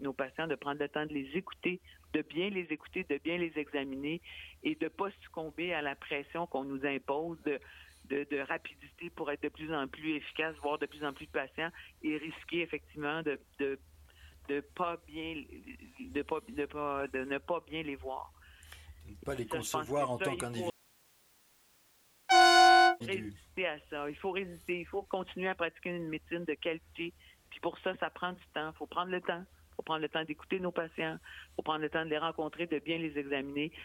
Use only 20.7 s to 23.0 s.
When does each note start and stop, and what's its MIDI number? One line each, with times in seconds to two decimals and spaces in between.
22.31 22.89 65
22.31 22.89 78